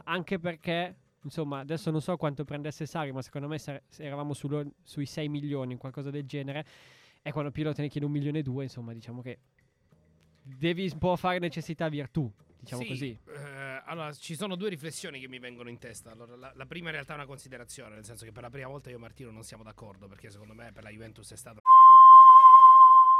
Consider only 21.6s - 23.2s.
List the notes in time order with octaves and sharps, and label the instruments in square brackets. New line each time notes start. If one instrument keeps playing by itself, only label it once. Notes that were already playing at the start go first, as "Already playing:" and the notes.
[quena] C6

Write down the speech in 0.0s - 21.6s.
Anche perché, insomma, adesso non so quanto prendesse Sari, ma secondo me se eravamo sullo- sui 6 milioni, qualcosa del genere. E quando Pirlo te ne chiede un milione e due, insomma, diciamo che devi un po' fare necessità virtù, diciamo Sì, così. eh, allora, ci sono due riflessioni che mi vengono in testa. Allora, la, la prima in realtà è una considerazione, nel senso che per la prima volta io e Martino non siamo d'accordo, perché secondo me per la Juventus è stata